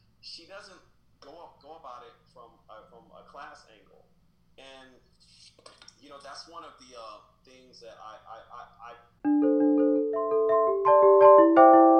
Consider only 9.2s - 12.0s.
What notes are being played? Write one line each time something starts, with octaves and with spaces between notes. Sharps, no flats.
D4
A4 C5
D4
A4 C5
A4
E5 C6
A4
E5 C6
G4
D5 A5 C6
G4
D5 A5 C6
E4
C5 E5 G5 D6
E4